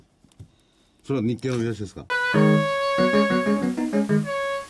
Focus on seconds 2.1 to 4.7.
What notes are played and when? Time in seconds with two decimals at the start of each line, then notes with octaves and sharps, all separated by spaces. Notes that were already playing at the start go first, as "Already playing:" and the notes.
Already playing: B4
2.34 D#3 G#3 C#5
2.98 F#3 B3
3.13 G#3 C#4
3.30 F#3 B3
3.46 G#3 C#4
3.56 C#4
3.62 F#3 B3
3.77 B3 D#4
3.93 G#3 C#4
4.09 D#3 G#3
4.25 C#5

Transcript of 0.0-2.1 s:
それは日経の見出しですか？